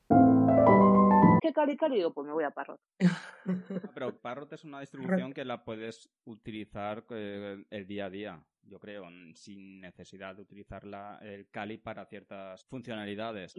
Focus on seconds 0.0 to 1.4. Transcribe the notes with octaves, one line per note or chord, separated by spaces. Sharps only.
A2 E3 A3 C4 F5
E5
D5
B2 G3 B3 B5
C6
C6
A5
A2 F3 B3 B5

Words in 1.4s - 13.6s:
que Cali Cali, digo, pues me voy a Parrot. pero Parrot es una distribución que la puedes utilizar eh, el día a día yo creo, sin necesidad de utilizar el Kali para ciertas funcionalidades.